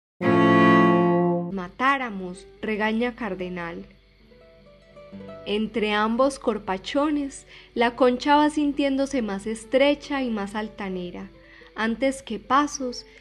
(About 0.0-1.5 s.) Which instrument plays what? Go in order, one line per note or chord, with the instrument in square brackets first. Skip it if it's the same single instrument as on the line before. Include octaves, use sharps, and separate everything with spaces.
[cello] A2 C#4 [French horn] F3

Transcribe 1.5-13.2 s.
matáramos, regaña Cardenal. Entre ambos corpachones, la concha va sintiéndose más estrecha y más altanera. Antes que pasos,